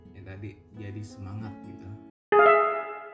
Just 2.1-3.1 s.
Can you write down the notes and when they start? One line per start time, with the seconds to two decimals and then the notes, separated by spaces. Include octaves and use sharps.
2.32 G#4
2.39 F5
2.46 E5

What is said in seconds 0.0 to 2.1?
yang tadi jadi semangat gitu,